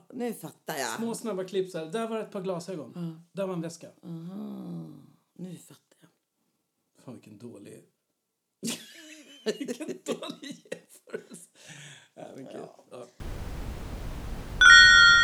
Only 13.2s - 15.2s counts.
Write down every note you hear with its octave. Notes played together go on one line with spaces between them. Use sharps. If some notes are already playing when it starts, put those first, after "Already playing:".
F6 F#6 A#6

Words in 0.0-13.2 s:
Nu fattar jag. Små snabba klipp så här. Där var ett par glasögon. Där var en väska. Nu fattar jag. Fan, vilken dålig... vilken dålig jämförelse. Ja, men. Ja.